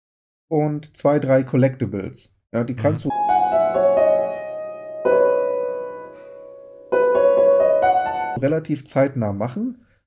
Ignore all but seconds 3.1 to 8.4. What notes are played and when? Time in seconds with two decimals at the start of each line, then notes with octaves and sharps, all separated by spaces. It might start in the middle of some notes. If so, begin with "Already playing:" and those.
Already playing: G#5
3.29 F#5
3.52 E5
3.74 C#5
3.97 D#5
5.05 B4
5.11 C#5
6.92 B4
7.15 C#5
7.37 C#5
7.60 D#5
7.82 F#5
8.06 A5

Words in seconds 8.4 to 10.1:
du relativ zeitnah machen.